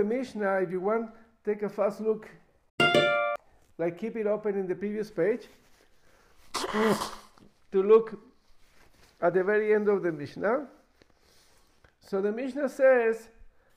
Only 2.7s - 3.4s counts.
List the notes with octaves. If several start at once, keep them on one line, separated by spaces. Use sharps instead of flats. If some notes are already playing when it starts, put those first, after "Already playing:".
F5
D5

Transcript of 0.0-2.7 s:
Mishnah, if you want, take a fast look,